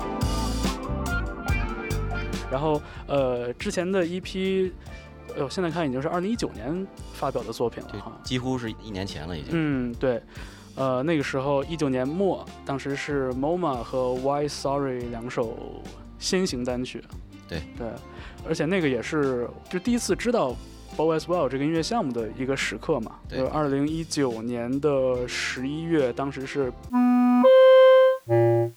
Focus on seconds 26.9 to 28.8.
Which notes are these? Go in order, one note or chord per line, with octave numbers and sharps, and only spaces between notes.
B3
C5
A#2